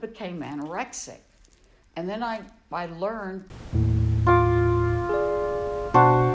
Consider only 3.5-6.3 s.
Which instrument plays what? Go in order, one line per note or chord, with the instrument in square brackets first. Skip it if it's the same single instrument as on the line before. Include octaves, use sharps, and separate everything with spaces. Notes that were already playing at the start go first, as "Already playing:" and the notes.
[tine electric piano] D#2 A2
[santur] F4 D6
[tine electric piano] G#4 D5
[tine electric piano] B2 [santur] D4 F#4 C5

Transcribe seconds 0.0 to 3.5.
became anorexic. And then I, I learned